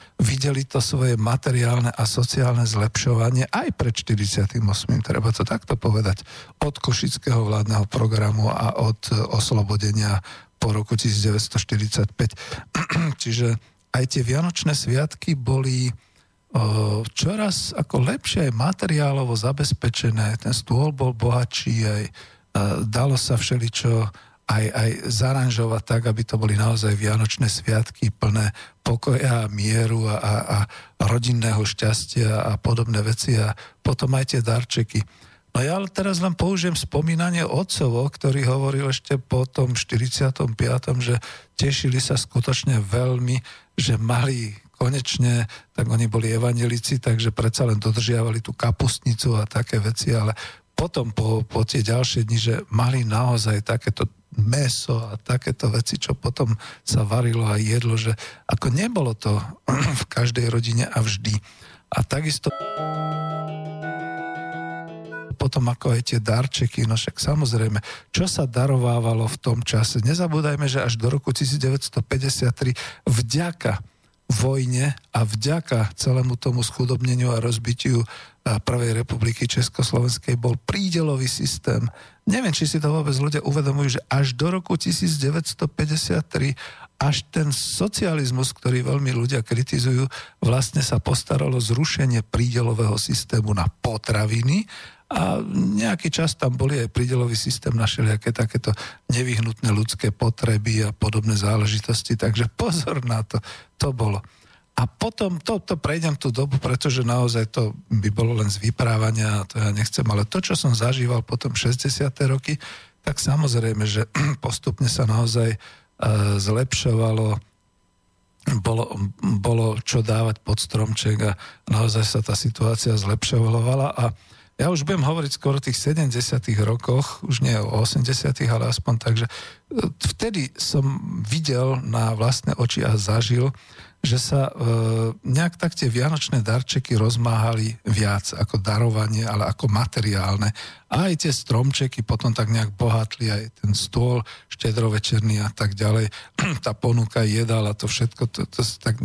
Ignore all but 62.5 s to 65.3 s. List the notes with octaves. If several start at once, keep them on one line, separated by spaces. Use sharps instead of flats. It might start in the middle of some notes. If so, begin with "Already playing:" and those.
Already playing: C#4 E5
G#3
D#3
D#3
D#3
G#3
G#3
G#3
E3 F#5
E3
E3
E3
E3
E4
A3
A3
B4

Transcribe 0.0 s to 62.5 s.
videli to svoje materiálne a sociálne zlepšovanie aj pred 48. Treba to takto povedať. Od Košického vládneho programu a od oslobodenia po roku 1945. Čiže aj tie Vianočné sviatky boli čoraz ako lepšie aj materiálovo zabezpečené, ten stôl bol bohatší, aj dalo sa všeličo aj, aj zaranžovať tak, aby to boli naozaj vianočné sviatky plné pokoja, mieru a, a, a rodinného šťastia a podobné veci a potom aj tie darčeky. No ja teraz len použijem spomínanie otcovo, ktorý hovoril ešte po tom 45., že tešili sa skutočne veľmi, že mali konečne, tak oni boli evanelici, takže predsa len dodržiavali tú kapustnicu a také veci, ale potom po, po tie ďalšie dni, že mali naozaj takéto meso a takéto veci, čo potom sa varilo a jedlo, že ako nebolo to v každej rodine a vždy. A takisto